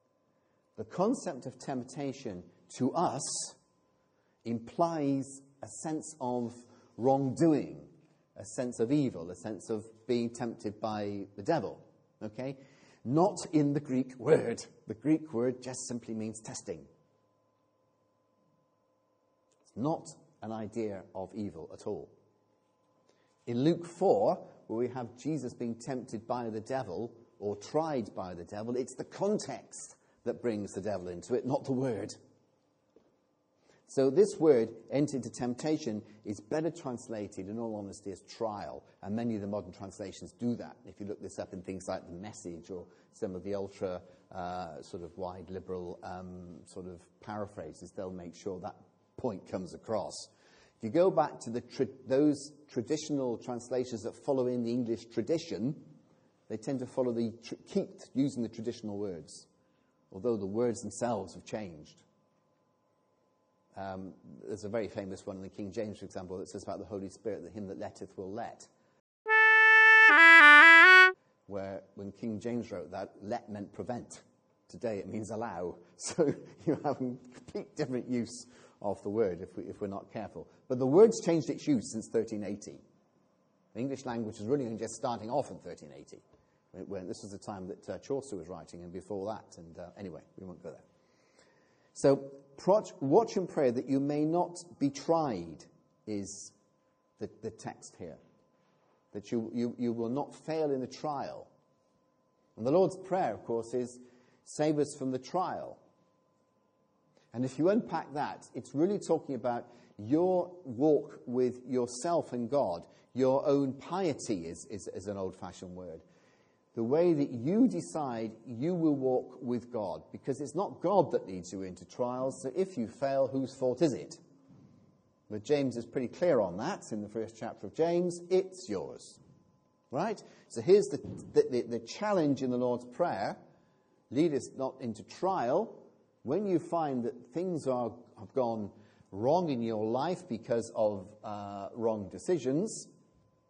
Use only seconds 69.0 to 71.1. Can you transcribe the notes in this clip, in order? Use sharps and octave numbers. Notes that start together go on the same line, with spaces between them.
A4
D4
E4
D4
E4
F#4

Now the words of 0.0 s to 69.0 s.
The concept of temptation to us implies a sense of wrongdoing, a sense of evil, a sense of being tempted by the devil. Okay? Not in the Greek word. The Greek word just simply means testing. It's not an idea of evil at all. In Luke 4, where we have Jesus being tempted by the devil or tried by the devil, it's the context that brings the devil into it, not the word. So this word, enter into temptation, is better translated, in all honesty, as trial. And many of the modern translations do that. If you look this up in things like the message or some of the ultra uh, sort of wide liberal um, sort of paraphrases, they'll make sure that point comes across. If you go back to tra- those traditional translations that follow in the English tradition, they tend to follow the, tr- keep using the traditional words, although the words themselves have changed. Um, there's a very famous one in the King James, for example, that says about the Holy Spirit that him that letteth will let,